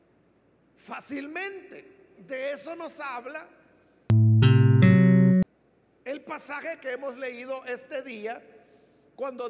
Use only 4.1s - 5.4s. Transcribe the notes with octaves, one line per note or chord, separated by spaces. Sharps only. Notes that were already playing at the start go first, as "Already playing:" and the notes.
Already playing: A2
C3
F#3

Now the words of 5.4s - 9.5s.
el pasaje que hemos leído este día, cuando